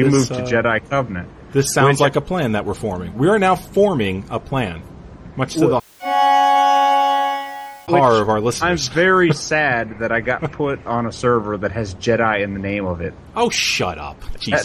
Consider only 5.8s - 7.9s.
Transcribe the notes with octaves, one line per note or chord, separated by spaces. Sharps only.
C#4 F#5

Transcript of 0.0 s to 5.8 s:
this, moved to uh, Jedi Covenant. This sounds which, like a plan that we're forming. We are now forming a plan much to the